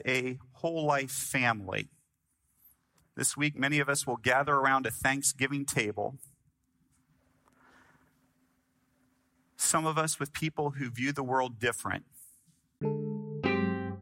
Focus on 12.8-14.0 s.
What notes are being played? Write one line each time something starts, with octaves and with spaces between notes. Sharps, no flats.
D3 G#3 A4
G2 F#3 G#3 C4 G4